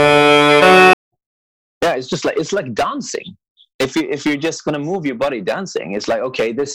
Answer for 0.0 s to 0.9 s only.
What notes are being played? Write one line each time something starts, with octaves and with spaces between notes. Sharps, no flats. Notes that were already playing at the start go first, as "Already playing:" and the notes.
Already playing: D3
F#3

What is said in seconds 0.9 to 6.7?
yeah it's just like it's like dancing. If you if you're just going to move your body dancing it's like okay this